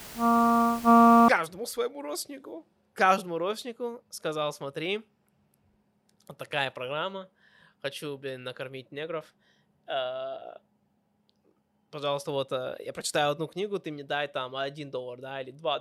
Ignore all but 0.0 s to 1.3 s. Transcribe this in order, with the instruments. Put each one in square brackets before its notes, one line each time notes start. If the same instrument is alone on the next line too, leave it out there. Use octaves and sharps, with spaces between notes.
[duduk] A#3
A#3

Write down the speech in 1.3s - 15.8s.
каждому своему родственнику, каждому родственнику сказал, смотри, вот такая программа, хочу, блин, накормить негров, э, пожалуйста, вот э, я прочитаю одну книгу, ты мне дай там один доллар, да, или два